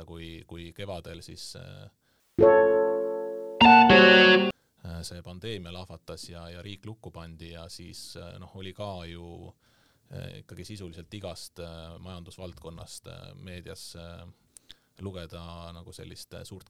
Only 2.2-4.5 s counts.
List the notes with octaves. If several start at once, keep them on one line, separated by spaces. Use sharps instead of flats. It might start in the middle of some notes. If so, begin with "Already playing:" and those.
F4 A4 C#5
A#3 F#5 A5 A#5
G3 F#4 G4 C5 C#5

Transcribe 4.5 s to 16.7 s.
äh, see pandeemia lahvatas ja, ja riik lukku pandi ja siis äh, noh, oli ka ju ikkagi sisuliselt igast majandusvaldkonnast meedias lugeda nagu sellist suurt